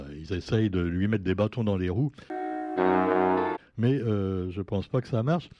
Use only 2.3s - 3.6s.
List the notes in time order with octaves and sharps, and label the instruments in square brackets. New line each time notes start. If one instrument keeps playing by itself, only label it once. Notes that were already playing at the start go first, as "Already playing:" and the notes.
Already playing: [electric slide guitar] D#4 F#4
[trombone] F#2 [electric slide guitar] D#4 F#4
[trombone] F#2
[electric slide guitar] A#4
F4 A4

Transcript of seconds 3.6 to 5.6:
mais euh, je pense pas que ça marche.